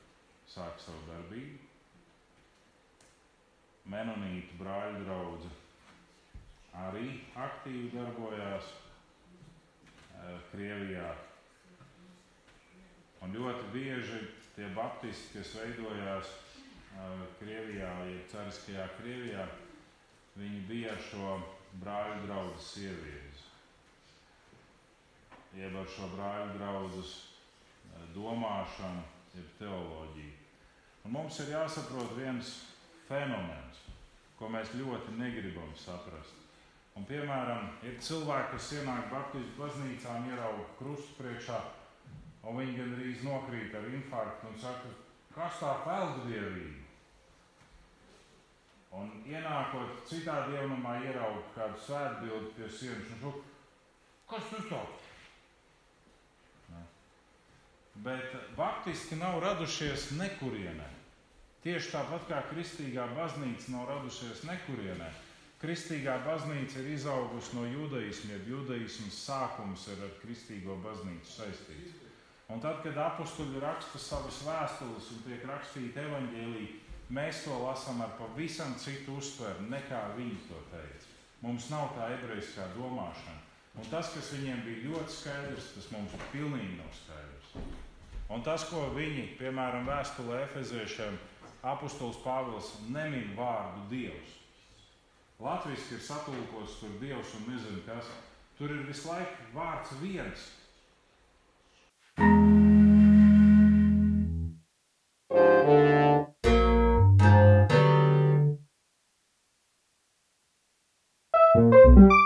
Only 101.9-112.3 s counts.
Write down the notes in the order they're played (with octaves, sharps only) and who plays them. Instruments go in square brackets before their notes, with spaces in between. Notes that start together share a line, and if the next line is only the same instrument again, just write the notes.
[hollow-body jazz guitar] E2 A#5 [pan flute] G#3
[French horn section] G#2 F3 D4 G4 C5
D#2 D3
[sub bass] A#1 [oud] F#3 A#3
[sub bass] G2
[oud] G#2 F3
[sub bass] D3 [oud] F#3 G3 B3
[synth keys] E5
A#2
C5
B1
G3
D6